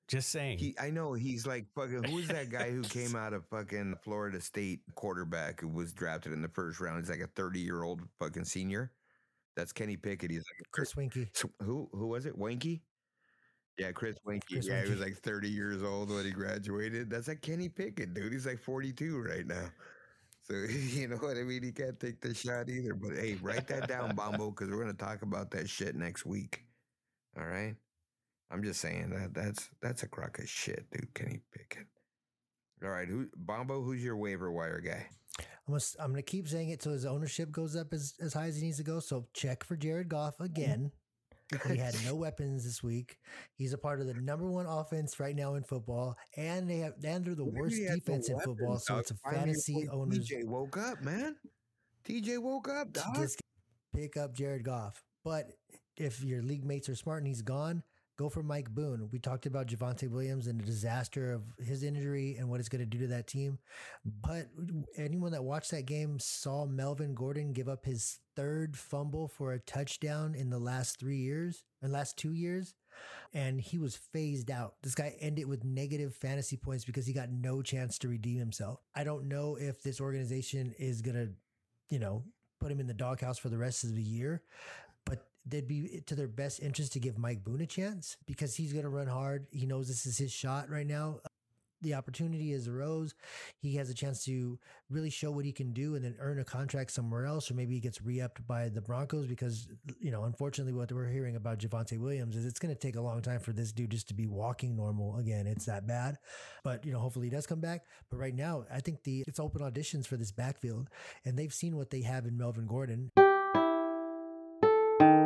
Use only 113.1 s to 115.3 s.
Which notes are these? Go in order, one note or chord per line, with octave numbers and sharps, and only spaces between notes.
G4
E4
A4
D#3